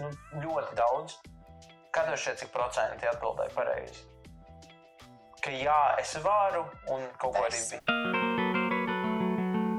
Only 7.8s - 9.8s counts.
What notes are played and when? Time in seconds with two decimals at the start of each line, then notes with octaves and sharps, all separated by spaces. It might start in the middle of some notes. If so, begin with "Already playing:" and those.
7.88 A#3 D#5 F5
8.05 F#3
8.14 A#4 C5
8.22 A#3
8.38 F#3 A4 B4
8.54 A#3 A#4 C5
8.71 F#3 B4 C#5
8.87 F#3 A4 B4
9.04 A3
9.20 F#3
9.38 F#3
9.54 A3